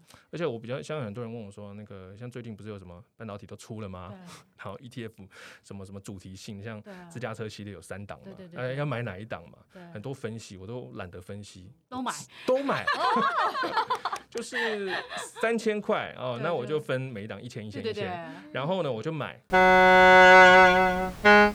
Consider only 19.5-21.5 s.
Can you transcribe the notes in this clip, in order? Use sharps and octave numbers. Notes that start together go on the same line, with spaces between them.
F#3
G#3